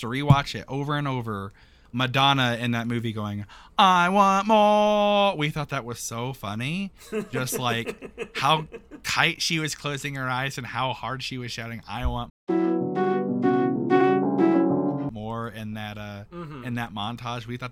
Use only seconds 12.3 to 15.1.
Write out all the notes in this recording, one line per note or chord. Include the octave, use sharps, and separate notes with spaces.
F#3 E4
B3
D3
G3 F#4
B3
B2
C#3 F#4
E3
C#2
C#3 F#4
G3
D2
F#3 E4
C#4
D3
C#3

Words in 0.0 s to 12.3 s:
to rewatch it over and over. Madonna in that movie going, I want more. We thought that was so funny. Just like how tight she was closing her eyes and how hard she was shouting, I want